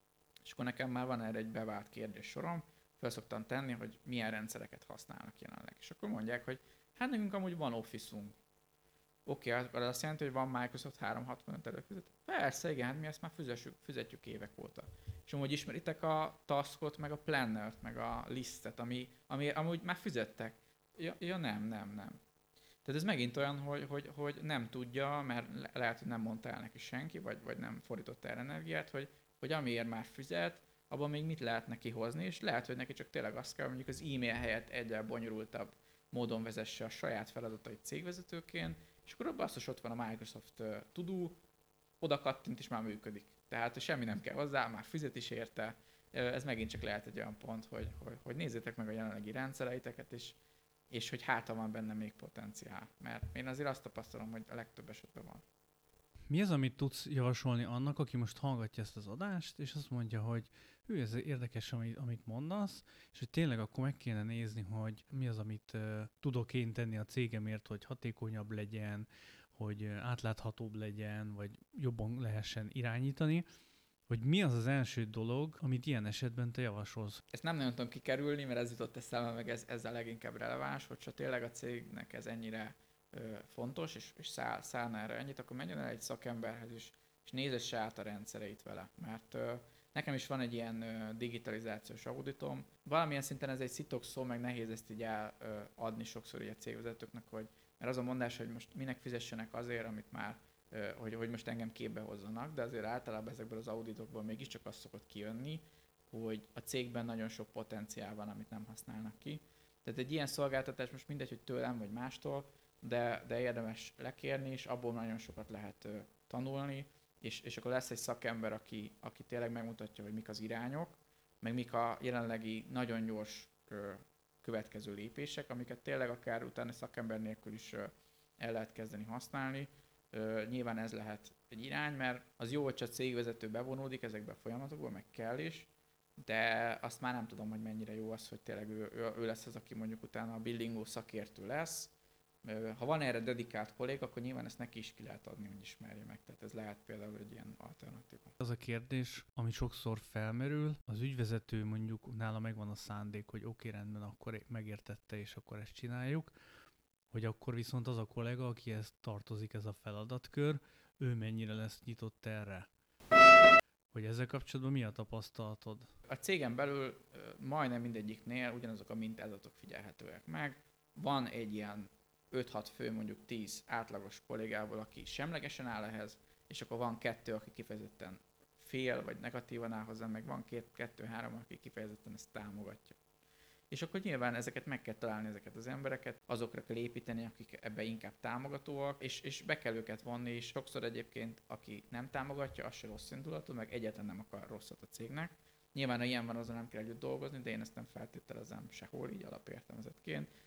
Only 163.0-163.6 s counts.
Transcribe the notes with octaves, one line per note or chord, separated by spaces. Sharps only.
E5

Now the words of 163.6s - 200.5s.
Hogy ezzel kapcsolatban mi a tapasztalatod? A cégen belül majdnem mindegyiknél ugyanazok a mintázatok figyelhetőek meg. Van egy ilyen 5-6 fő, mondjuk 10 átlagos kollégából, aki semlegesen áll ehhez, és akkor van kettő, aki kifejezetten fél, vagy negatívan áll hozzá, meg van két, kettő-három, aki kifejezetten ezt támogatja. És akkor nyilván ezeket meg kell találni, ezeket az embereket, azokra kell építeni, akik ebbe inkább támogatóak, és, és be kell őket vonni, és sokszor egyébként, aki nem támogatja, az se rossz indulatú, meg egyáltalán nem akar rosszat a cégnek. Nyilván, ha ilyen van, azon nem kell együtt dolgozni, de én ezt nem feltételezem sehol így alapértelmezetként.